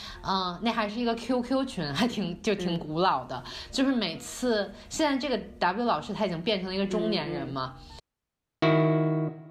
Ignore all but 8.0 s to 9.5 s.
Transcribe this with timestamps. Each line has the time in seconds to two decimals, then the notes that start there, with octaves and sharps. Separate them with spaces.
8.62 D#3 E4 F#4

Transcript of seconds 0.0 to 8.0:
嗯，那还是一个 QQ 群，还挺就挺古老的，就是每次现在这个 W 老师他已经变成了一个中年人嘛，